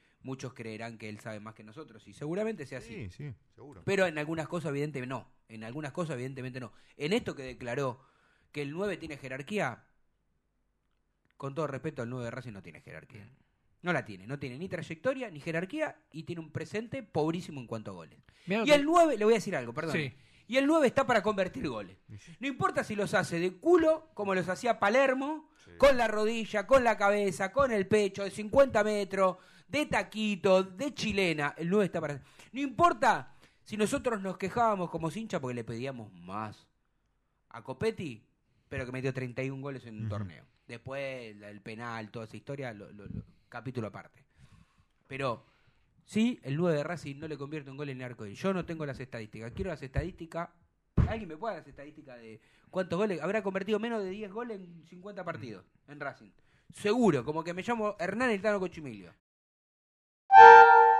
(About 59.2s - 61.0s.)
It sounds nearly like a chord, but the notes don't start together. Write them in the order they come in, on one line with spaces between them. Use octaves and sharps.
G5 A5 A#4